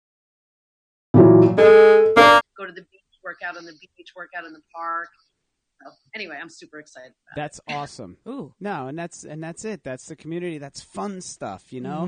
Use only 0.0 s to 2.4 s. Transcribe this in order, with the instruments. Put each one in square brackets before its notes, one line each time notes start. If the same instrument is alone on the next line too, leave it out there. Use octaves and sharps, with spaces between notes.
[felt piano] A#2 E3 F#3
[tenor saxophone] G#3 [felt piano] A4
[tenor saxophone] A#3 [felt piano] D4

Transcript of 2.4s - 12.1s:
Go to the beach, work out on the beach, work out in the park. So, anyway, I'm super excited. About it. That's awesome. Ooh. No, and that's and that's it. That's the community. That's fun stuff, you know.